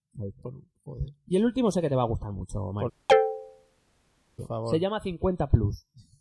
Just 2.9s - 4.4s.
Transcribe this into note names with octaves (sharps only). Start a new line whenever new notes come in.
A4 C5 G5